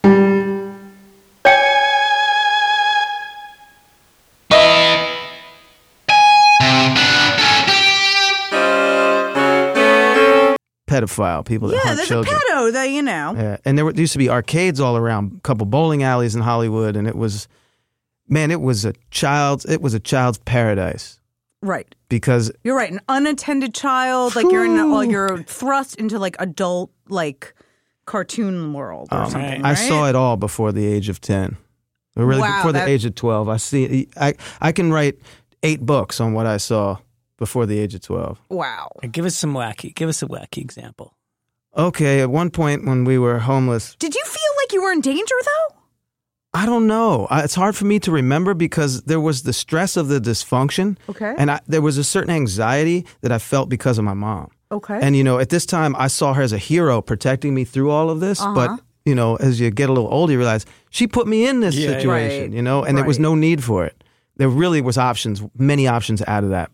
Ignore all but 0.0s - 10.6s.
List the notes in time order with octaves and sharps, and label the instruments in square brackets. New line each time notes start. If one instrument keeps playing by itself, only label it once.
[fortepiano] G3
[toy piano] C#5 G5 [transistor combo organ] G#5
[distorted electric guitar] B3 E4 [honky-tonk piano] D#5 E5
[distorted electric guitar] G#5
C3
B3 D4
C#4 A4
G4
[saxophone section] G3 C#4 F4 C5 D5 D#5
C#3 F#3 C#4
A3 B3 C#4
C4 C#4 A4